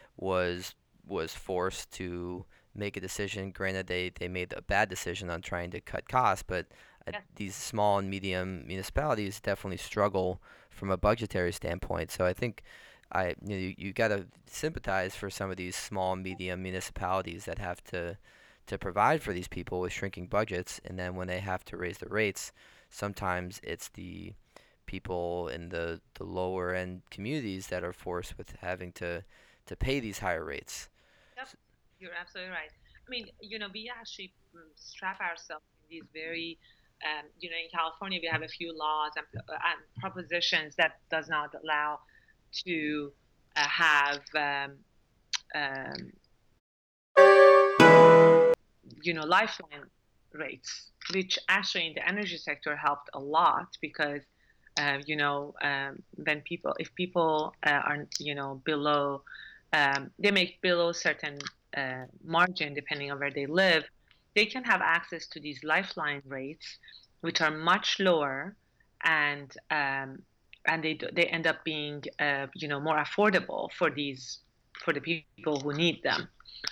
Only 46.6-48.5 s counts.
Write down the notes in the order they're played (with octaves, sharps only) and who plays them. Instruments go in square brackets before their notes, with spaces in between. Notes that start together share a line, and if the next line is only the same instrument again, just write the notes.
[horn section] G4 C#5 D5
[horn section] E3 G#3 D4 [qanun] B4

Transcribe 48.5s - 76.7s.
you know lifeline rates, which actually in the energy sector helped a lot because uh, you know um, when people if people uh, are you know below um, they make below certain uh, margin depending on where they live, they can have access to these lifeline rates, which are much lower and um, and they they end up being uh, you know more affordable for these for the people who need them.